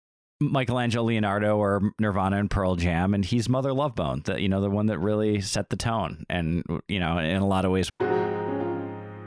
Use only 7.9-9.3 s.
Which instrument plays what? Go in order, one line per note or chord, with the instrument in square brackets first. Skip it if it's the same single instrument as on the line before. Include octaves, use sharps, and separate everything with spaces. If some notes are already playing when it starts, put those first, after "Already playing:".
[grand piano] G#2 F3 G#3 C4 D#4 [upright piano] F#4
[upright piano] C#4
F4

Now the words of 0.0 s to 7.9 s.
Michelangelo, Leonardo, or Nirvana and Pearl Jam, and he's Mother Love Bone, the you know the one that really set the tone, and you know, in a lot of ways